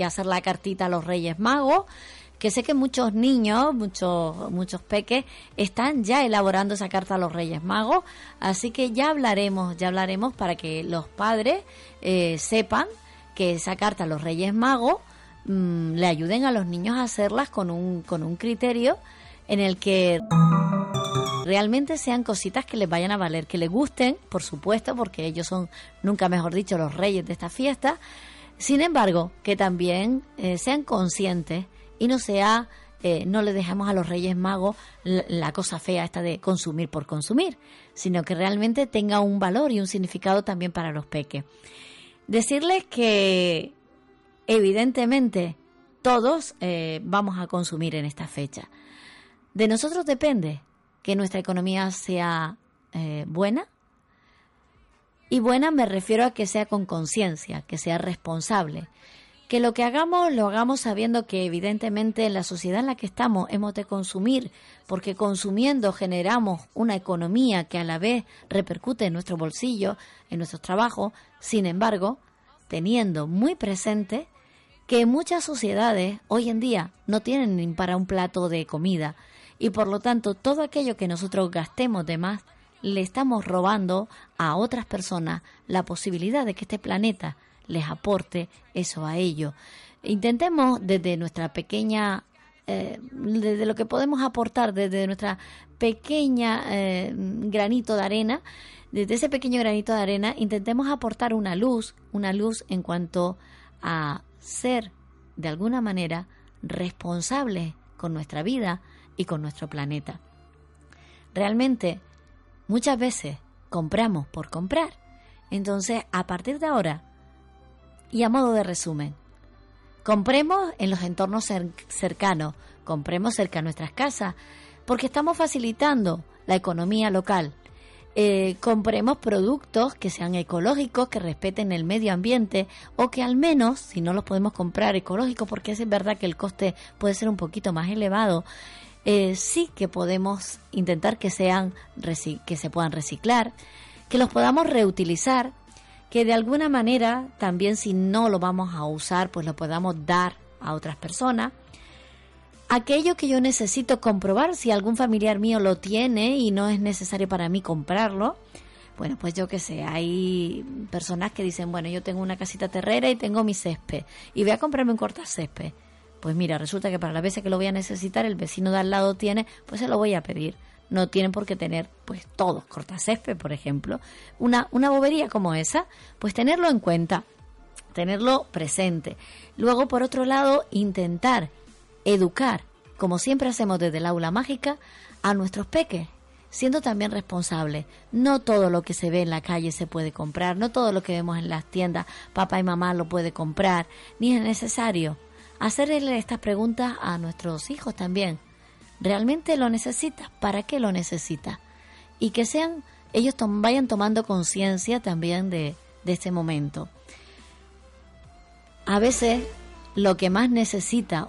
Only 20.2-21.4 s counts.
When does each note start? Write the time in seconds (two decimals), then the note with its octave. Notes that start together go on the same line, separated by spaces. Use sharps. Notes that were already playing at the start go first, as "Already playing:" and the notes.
Already playing: A3
20.31 E3 D#6
20.52 G3
20.72 G3
20.94 C3 D6
21.04 D6
21.15 C3 D6
21.26 C#6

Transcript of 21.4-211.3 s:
realmente sean cositas que les vayan a valer, que les gusten, por supuesto, porque ellos son, nunca mejor dicho, los reyes de esta fiesta, sin embargo, que también eh, sean conscientes y no sea, eh, no le dejemos a los Reyes Magos la, cosa fea esta de consumir por consumir, sino que realmente tenga un valor y un significado también para los peques. Decirles que evidentemente todos eh, vamos a consumir en esta fecha. De nosotros depende que nuestra economía sea buena, y buena me refiero a que sea con conciencia, que sea responsable. Que lo que hagamos lo hagamos sabiendo que evidentemente en la sociedad en la que estamos hemos de consumir, porque consumiendo generamos una economía que a la vez repercute en nuestro bolsillo, en nuestros trabajos. Sin embargo, teniendo muy presente que muchas sociedades hoy en día no tienen ni para un plato de comida y por lo tanto todo aquello que nosotros gastemos de más le estamos robando a otras personas la posibilidad de que este planeta les aporte eso a ellos. Intentemos desde nuestra pequeña eh, desde lo que podemos aportar desde nuestra pequeña eh, granito de arena, desde ese pequeño granito de arena, intentemos aportar una luz, una luz en cuanto a ser de alguna manera responsables con nuestra vida y con nuestro planeta. Realmente, muchas veces compramos por comprar. Entonces, a partir de ahora, y a modo de resumen, compremos en los entornos cercanos, compremos cerca de nuestras casas, porque estamos facilitando la economía local. Eh, compremos productos que sean ecológicos, que respeten el medio ambiente o que al menos, si no los podemos comprar ecológicos, porque es verdad que el coste puede ser un poquito más elevado, eh, sí que podemos intentar que sean que se puedan reciclar, que los podamos reutilizar, que de alguna manera también si no lo vamos a usar, pues lo podamos dar a otras personas aquello que yo necesito comprobar si algún familiar mío lo tiene y no es necesario para mí comprarlo. Bueno, pues yo qué sé, hay personas que dicen, bueno, yo tengo una casita terrera y tengo mi césped y voy a comprarme un cortacésped. Pues mira, resulta que para las veces que lo voy a necesitar, el vecino de al lado tiene, pues se lo voy a pedir. No tienen por qué tener, pues todos cortacésped, por ejemplo. Una, una bobería como esa, pues tenerlo en cuenta, tenerlo presente. Luego, por otro lado, intentar educar, como siempre hacemos desde el aula mágica, a nuestros peques, siendo también responsables. No todo lo que se ve en la calle se puede comprar, no todo lo que vemos en las tiendas papá y mamá lo puede comprar, ni es necesario. Hacerle estas preguntas a nuestros hijos también. ¿Realmente lo necesitas? ¿Para qué lo necesitas? Y que sean, ellos vayan tomando conciencia también de, de este momento. A veces lo que más necesita